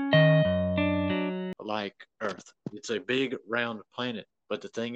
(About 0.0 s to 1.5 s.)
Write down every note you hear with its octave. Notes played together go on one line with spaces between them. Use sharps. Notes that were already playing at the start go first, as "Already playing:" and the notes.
Already playing: C#4
D#3 D#5
F#2
D4
F#3